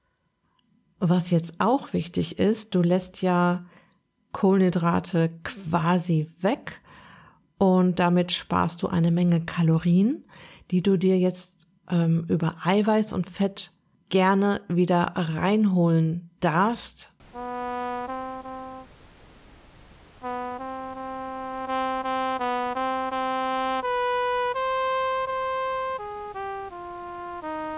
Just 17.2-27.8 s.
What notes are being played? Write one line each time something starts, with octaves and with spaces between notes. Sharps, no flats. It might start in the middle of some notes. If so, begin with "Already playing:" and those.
B3
C4
C4
B3
C4
C4
C4
C4
B3
C4
C4
B4
C5
C5
G#4
G4
F4
D#4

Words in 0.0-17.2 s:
Was jetzt auch wichtig ist, du lässt ja Kohlenhydrate quasi weg und damit sparst du eine Menge Kalorien, die du dir jetzt ähm, über Eiweiß und Fett gerne wieder reinholen darfst.